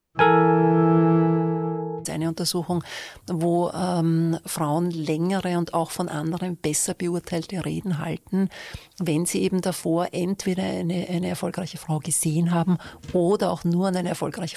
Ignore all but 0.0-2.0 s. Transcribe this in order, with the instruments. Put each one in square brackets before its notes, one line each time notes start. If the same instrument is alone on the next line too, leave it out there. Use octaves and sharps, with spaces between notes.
[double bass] E3 [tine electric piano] A4 A#4 G#5